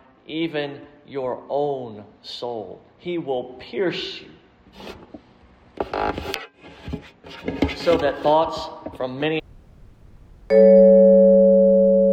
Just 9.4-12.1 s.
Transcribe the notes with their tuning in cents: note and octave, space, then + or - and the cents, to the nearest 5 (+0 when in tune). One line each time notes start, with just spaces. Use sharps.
G3 +0 A4 +0 C#5 +0